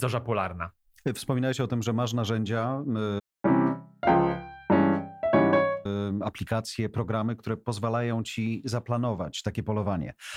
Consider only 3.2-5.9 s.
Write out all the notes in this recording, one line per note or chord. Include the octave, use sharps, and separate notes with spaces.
C3 E3 G3 C#4
F5
C#2 C#3 F3 G5
G2 E3 G#3 C#4
E5
G#2 E3 G3 C#4 C#5
C#5